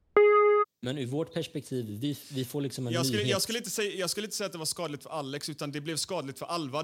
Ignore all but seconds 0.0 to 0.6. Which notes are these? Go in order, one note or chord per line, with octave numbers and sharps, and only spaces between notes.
G#4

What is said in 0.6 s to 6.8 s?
Men ur vårt perspektiv, vi, vi får liksom en Jag skulle, nyhet. jag, skulle inte säga, jag skulle inte säga att det var skadligt för Alex, utan det blev skadligt för Alva.